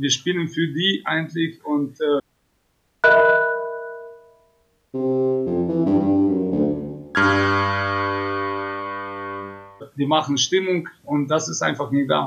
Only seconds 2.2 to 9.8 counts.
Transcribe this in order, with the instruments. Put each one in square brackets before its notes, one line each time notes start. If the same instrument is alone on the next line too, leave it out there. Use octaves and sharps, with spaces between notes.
[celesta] A#4 D#5 E5 B5 F#6
[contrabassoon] C3
F2
E3
G2
G2
F#2
D2
[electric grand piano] G2 F6 G#6